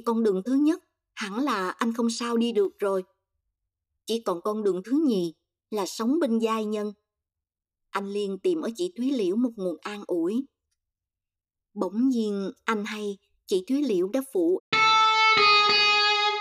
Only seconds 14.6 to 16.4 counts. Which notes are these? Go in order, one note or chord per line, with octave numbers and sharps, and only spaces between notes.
A4
G#4
G#4